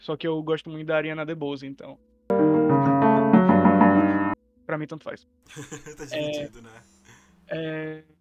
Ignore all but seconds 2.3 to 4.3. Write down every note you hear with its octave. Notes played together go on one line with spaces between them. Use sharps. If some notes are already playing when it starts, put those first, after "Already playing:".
Already playing: G3 A#3
D#3
A#3
C#3
C#3
A3
A3
F#3
G2
G2
G2
D#4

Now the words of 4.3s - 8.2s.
para mim tanto faz. tá divertido, é, né? É,